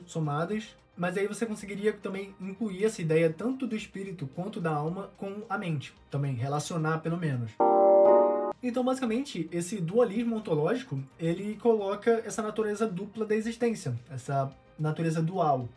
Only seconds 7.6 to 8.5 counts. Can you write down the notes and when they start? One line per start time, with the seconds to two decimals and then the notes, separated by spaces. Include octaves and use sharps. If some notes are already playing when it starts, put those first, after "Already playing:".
Already playing: G3 A#3 C4 D4 F4 G4
8.05 G#3 B3 D#4 F#4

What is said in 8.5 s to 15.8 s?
Então, basicamente, esse dualismo ontológico, ele coloca essa natureza dupla da existência, essa natureza dual.